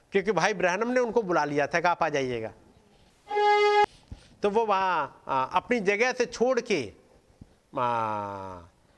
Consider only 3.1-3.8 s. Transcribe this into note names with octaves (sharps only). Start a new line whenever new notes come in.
G#4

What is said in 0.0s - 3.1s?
क्योंकि भाई ब्रहणम ने उनको बुला लिया था कि आप आ जाइएगा।